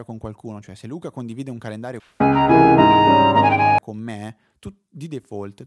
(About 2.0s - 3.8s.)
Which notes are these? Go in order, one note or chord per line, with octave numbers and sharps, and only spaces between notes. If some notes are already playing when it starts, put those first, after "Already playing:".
C#2 G#5
A#5
C3 E3 A#3 E4 G#5
G#2 A#5
G3 C#4
G#1 A#5
G#5
G5
G#5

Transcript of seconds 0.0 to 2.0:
con qualcuno, cioè se Luca condivide un calendario